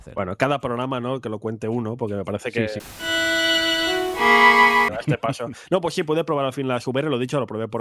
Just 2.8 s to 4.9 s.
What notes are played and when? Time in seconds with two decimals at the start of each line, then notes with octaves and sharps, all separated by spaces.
3.02 E4 F#6
3.86 F#4
4.17 A#3 G#4 B5 C#6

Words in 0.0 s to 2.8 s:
hacer. Bueno, cada programa, ¿no? Que lo cuente uno, porque me parece que sí, sí.